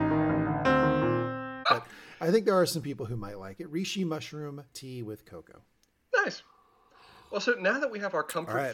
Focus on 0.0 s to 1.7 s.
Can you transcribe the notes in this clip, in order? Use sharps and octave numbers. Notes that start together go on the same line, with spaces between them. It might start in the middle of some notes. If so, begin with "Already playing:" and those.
Already playing: A1 D#4
D#3
A1
D3
D2 C4
D#3
A#2